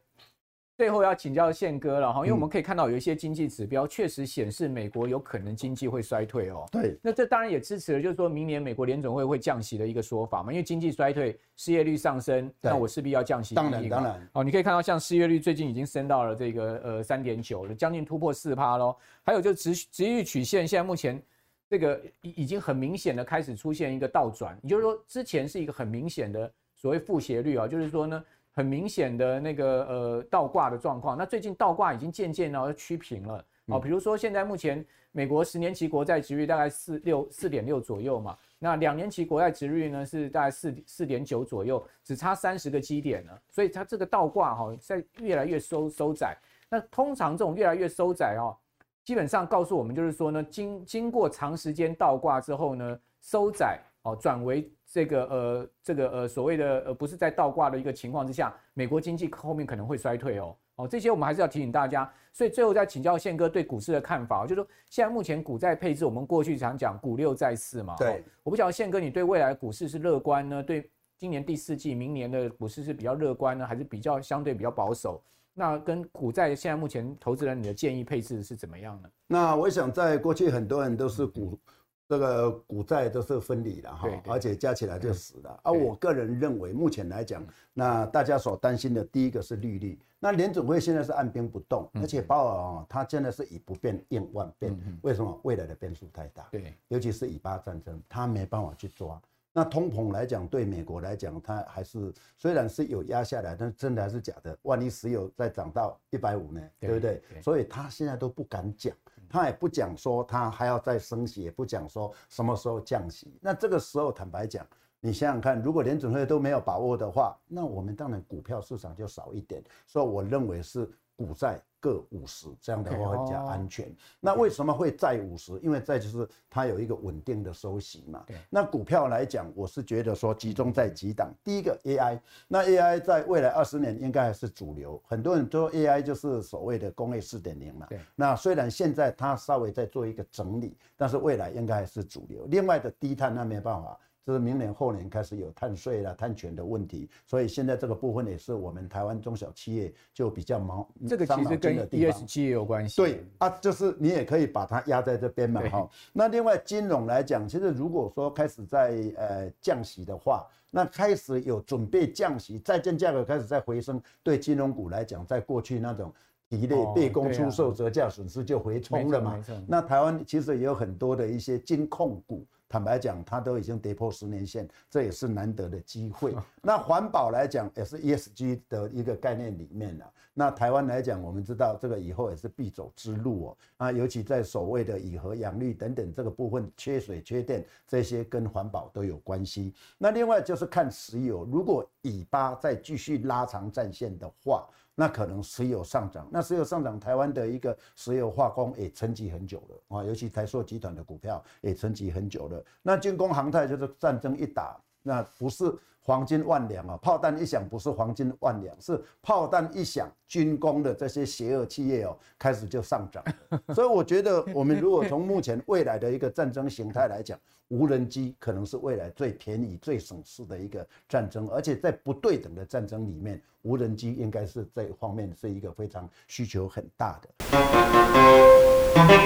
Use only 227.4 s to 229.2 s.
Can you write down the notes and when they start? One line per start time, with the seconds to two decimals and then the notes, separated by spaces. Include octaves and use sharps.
227.53 C#3
227.73 A#2
227.93 A#2
228.14 C3
228.96 E3
229.09 G3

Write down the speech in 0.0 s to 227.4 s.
最后要请教宪哥了哈，因为我们可以看到有一些经济指标确实显示美国有可能经济会衰退哦。对，那这当然也支持了，就是说明年美国联总会会降息的一个说法嘛。因为经济衰退，失业率上升，那我势必要降息。当然，当然。哦，你可以看到，像失业率最近已经升到了这个呃三点九了，将近突破四趴喽。还有就殖殖利率曲线，现在目前这个已已经很明显的开始出现一个倒转，也就是说之前是一个很明显的所谓负斜率啊，就是说呢。很明显的那个呃倒挂的状况，那最近倒挂已经渐渐呢趋平了哦。比如说现在目前美国十年期国债值率大概四六四点六左右嘛，那两年期国债值率呢是大概四四点九左右，只差三十个基点了。所以它这个倒挂哈在越来越收收窄。那通常这种越来越收窄哦，基本上告诉我们就是说呢，经经过长时间倒挂之后呢，收窄哦转为。这个呃，这个呃，所谓的呃，不是在倒挂的一个情况之下，美国经济后面可能会衰退哦。哦，这些我们还是要提醒大家。所以最后再请教宪哥对股市的看法，就是说现在目前股债配置，我们过去常讲股六债四嘛。对。我不晓得宪哥你对未来股市是乐观呢？对今年第四季、明年的股市是比较乐观呢，还是比较相对比较保守？那跟股债现在目前投资人你的建议配置是怎么样呢？那我想在过去很多人都是股。这个股债都是分离的哈，而且加起来就死了。而我个人认为，目前来讲，那大家所担心的第一个是利率。那联准会现在是按兵不动，而且鲍尔啊，他真的是以不变应万变。为什么？未来的变数太大。对，尤其是以巴战争，他没办法去抓。那通膨来讲，对美国来讲，它还是虽然是有压下来，但是真的还是假的。万一石油再涨到一百五呢？对不对？所以他现在都不敢讲，他也不讲说他还要再升息，也不讲说什么时候降息。那这个时候，坦白讲，你想想看，如果联准会都没有把握的话，那我们当然股票市场就少一点。所以我认为是股债。各五十，这样的话会比较安全。那为什么会在五十？因为再就是它有一个稳定的收息嘛。那股票来讲，我是觉得说集中在几档。第一个 AI，那 AI 在未来二十年应该还是主流。很多人说 AI 就是所谓的工业四点零嘛。那虽然现在它稍微在做一个整理，但是未来应该还是主流。另外的低碳那没办法。就是明年后年开始有碳税啦、碳权的问题，所以现在这个部分也是我们台湾中小企业就比较忙。这个其实跟 ESG 也有关系。对啊，就是你也可以把它压在这边嘛哈。那另外金融来讲，其实如果说开始在呃降息的话，那开始有准备降息，债券价格开始在回升，对金融股来讲，在过去那种一类被公出售折价损失就回冲了嘛。那台湾其实也有很多的一些金控股。坦白讲，它都已经跌破十年线，这也是难得的机会。那环保来讲，也是 ESG 的一个概念里面了。那台湾来讲，我们知道这个以后也是必走之路哦。啊，尤其在所谓的以核养绿等等这个部分，缺水缺电这些跟环保都有关系。那另外就是看石油，如果以巴再继续拉长战线的话。那可能石油上涨，那石油上涨，台湾的一个石油化工也沉寂很久了啊，尤其台塑集团的股票也沉寂很久了。那军工航太就是战争一打，那不是。黄金万两啊！炮弹一响，不是黄金万两，是炮弹一响，军工的这些邪恶企业哦，开始就上涨。所以我觉得，我们如果从目前未来的一个战争形态来讲，无人机可能是未来最便宜、最省事的一个战争，而且在不对等的战争里面，无人机应该是这方面是一个非常需求很大的。